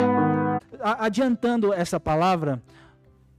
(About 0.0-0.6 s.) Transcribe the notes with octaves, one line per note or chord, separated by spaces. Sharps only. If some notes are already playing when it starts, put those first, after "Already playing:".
Already playing: G#2 B3
D#3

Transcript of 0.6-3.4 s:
adiantando essa palavra,